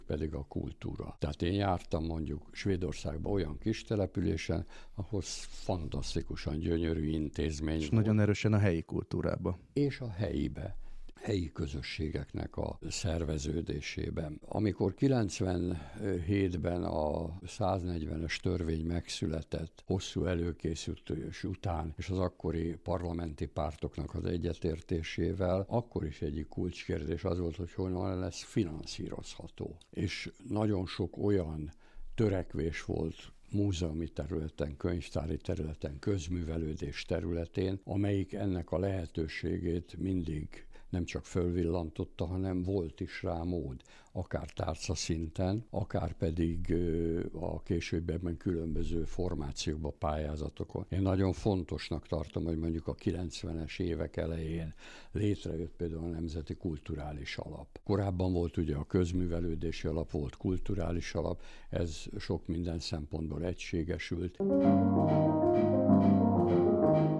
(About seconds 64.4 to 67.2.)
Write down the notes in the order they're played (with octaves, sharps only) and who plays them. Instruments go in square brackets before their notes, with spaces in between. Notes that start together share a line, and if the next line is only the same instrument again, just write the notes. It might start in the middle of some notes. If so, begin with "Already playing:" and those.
Already playing: [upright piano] G3
C#4
G2
A#3
D#3
D#3
D#4
F4
G#2
C4
G2
G2
A#3
F2
F2
G#3
D#3
D#3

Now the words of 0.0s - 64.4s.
pedig a kultúra. Tehát én jártam mondjuk Svédországban olyan kis településen, ahol fantasztikusan gyönyörű intézmény És volt. nagyon erősen a helyi kultúrába. És a helyibe helyi közösségeknek a szerveződésében. Amikor 97-ben a 140-es törvény megszületett, hosszú előkészítés után, és az akkori parlamenti pártoknak az egyetértésével, akkor is egyik kulcskérdés az volt, hogy honnan lesz finanszírozható. És nagyon sok olyan törekvés volt múzeumi területen, könyvtári területen, közművelődés területén, amelyik ennek a lehetőségét mindig nem csak fölvillantotta, hanem volt is rá mód, akár tárca szinten, akár pedig a későbbiekben különböző formációkba, pályázatokon. Én nagyon fontosnak tartom, hogy mondjuk a 90-es évek elején létrejött például a Nemzeti Kulturális Alap. Korábban volt ugye a közművelődési alap, volt kulturális alap, ez sok minden szempontból egységesült,